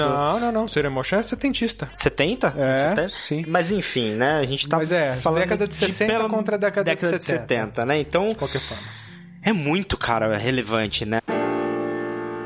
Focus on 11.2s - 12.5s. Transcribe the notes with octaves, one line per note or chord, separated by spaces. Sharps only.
A#2 F3 A3 D4 G4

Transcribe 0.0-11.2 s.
Não, não, não, Sweet Emotion é setentista. 70? É, 70? sim. Mas enfim, né? A gente tá Mas é, falando década de 60 pela contra a década de 70. 70, né? Então, De qualquer forma. é muito, cara, relevante, né?